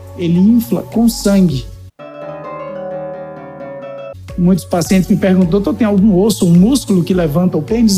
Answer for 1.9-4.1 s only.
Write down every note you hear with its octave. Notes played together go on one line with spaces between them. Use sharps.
D3 E5
E5
D#2
D#5
D#2 C5
C#5
G3
F#5
D#2
D#2
C#3
C#3
C#3 E5
E5